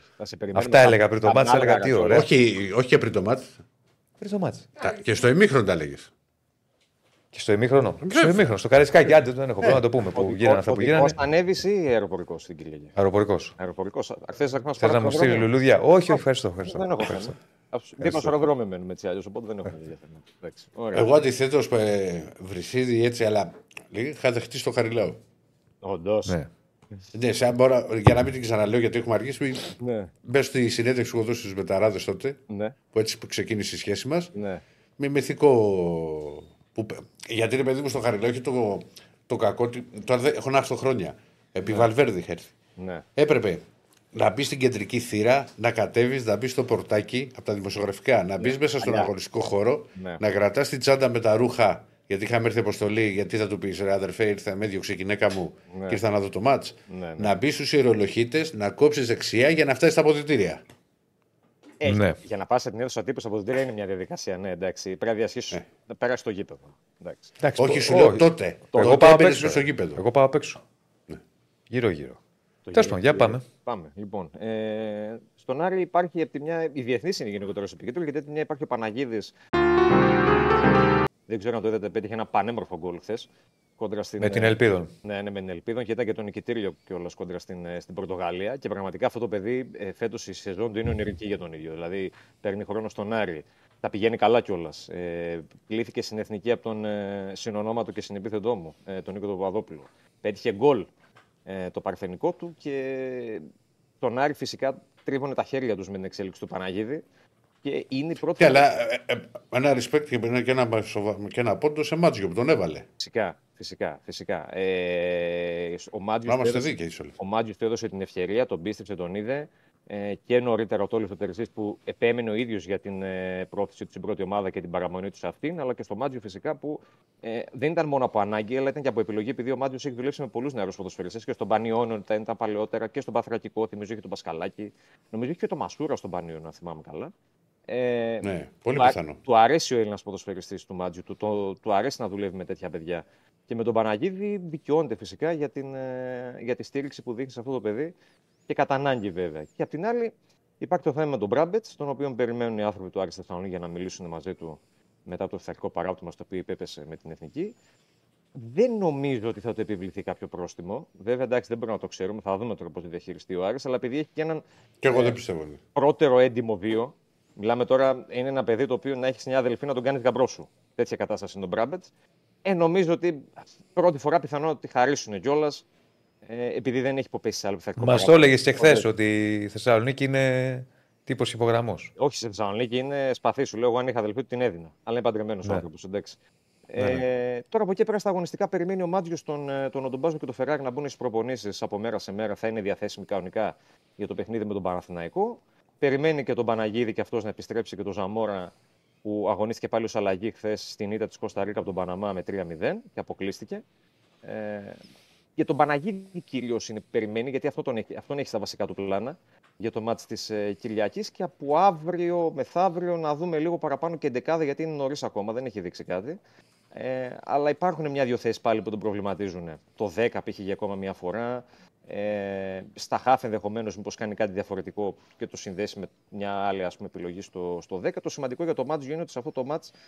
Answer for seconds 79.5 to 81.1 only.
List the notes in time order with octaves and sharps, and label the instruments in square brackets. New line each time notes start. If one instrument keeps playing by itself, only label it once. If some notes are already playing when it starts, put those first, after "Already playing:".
[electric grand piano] D2 F4
F#4
C3 D#3 G3 C4
G4
D2 G#4
A4
C3 D#3 G3 C4
G4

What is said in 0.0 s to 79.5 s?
Θα σε περιμένουμε Αυτά τα- έλεγα πριν το τα μάτς, έλεγα Μάλγαρα τι τώρα. ωραία. Όχι, όχι και πριν το μάτ. Πριν το μάτς. Και στο ημίχρονο τα έλεγε. Και στο ημίχρονο. Και στο ημίχρονο, στο καρισκάκι, άντε δεν έχω πρόβλημα να το πούμε. Που γίνανε αυτά που γίνανε. Οδικός ανέβει ή αεροπορικός στην Κυριακή. Αεροπορικός. Αεροπορικός. Θε να μα Θες να μου στείλει λουλούδια; Όχι, όχι, ευχαριστώ. ευχαριστώ. Δεν έχω Ευχαριστώ. θέμα. Δίπλα στο αεροδρόμιο μένουμε έτσι αλλιώς, οπότε δεν έχουμε ενδιαφέρον. Εντάξει, ωραία. Εγώ αντιθέτως βρυσίδι έτσι, αλλά λέει, είχα δεχτεί στο Χαριλάου. Όντως. Ναι. Ναι, σαν μπορώ, για να μην την ξαναλέω γιατί έχουμε αργήσει, μην- Ναι, μπες στη συνέντευξη που έχω δώσει στους Μεταράδες τότε, ναι, που έτσι που ξεκίνησε η σχέση μας, ναι. με μυθικό. Που, γιατί είναι παιδί μου στο Χαριλάου έχει το, το κακό. ότι- Τώρα δεν- έχω να έρθω χρόνια. Επί Βαλβέρδη είχα έρθει. ναι. Έπρεπε να μπεις στην κεντρική θύρα, να κατέβεις, να μπεις στο πορτάκι από τα δημοσιογραφικά, να μπεις μέσα στον Παλιά. αγωνιστικό χώρο, Ναι. να κρατά την τσάντα με τα ρούχα. Γιατί είχαμε έρθει αποστολή, γιατί θα του πεις ρε αδερφέ, ήρθα με διώξε η γυναίκα μου Ναι. και ήρθα να δω το μάτς. Ναι, ναι. Να μπεις στους ιερολογίτες, να κόψεις δεξιά για να φτάσεις στα αποδητήρια. Έχει. Ναι. Για να πας σε την αίθουσα τύπου από είναι μια διαδικασία. Ναι, εντάξει. Πρέπει να διασχίσεις. Να περάσεις το γήπεδο. Εντάξει. Εντάξει, Όχι, το- σου λέω όχι. τότε. Εγώ Τότε πάω απ' έμπαινες έξω. μέσα στο γήπεδο. Εγώ πάω απ' έξω. Γύρω-γύρω. Το Τέλος γύρο- πάντων, για πάμε. Πάμε. Λοιπόν, ε, στον Άρη υπάρχει από τη μια. Η διεθνής είναι γενικότερα στο επικέντρο, γιατί από τη μια υπάρχει ο Παναγίδης.